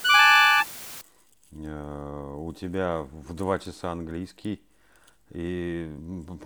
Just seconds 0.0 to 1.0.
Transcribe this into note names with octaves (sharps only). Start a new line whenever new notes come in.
G#5 A5 D6 F#6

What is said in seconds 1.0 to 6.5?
Э, у тебя в 2 часа английский, и